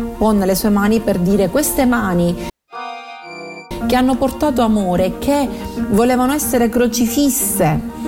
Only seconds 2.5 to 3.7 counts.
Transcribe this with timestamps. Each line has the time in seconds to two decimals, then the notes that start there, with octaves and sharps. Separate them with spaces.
2.73 A#3 B3 F5 G5 D#6
3.23 G2 E3 F4 D7